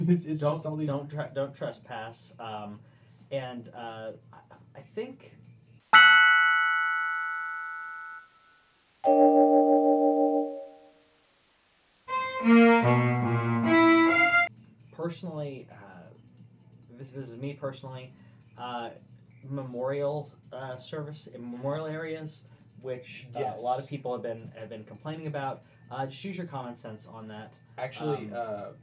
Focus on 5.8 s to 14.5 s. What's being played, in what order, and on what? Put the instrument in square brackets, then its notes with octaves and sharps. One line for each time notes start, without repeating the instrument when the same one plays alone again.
[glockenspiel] A5 E6 F#6 B6 C#7 F#7
[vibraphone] D4 A#4 C#5 D#5 G5
[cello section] C5
A#3
B2
A#2
E4
F5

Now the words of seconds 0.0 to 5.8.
it's, it's don't just all these. don't tre- don't trespass. Um, and uh, I, think